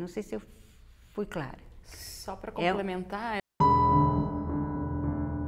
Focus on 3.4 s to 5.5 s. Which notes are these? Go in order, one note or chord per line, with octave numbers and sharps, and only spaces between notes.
E1 B5
D2 D3
E1
D2 D3
E1
D2 D3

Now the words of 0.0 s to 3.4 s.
Não sei se eu fui clara. Só para complementar é...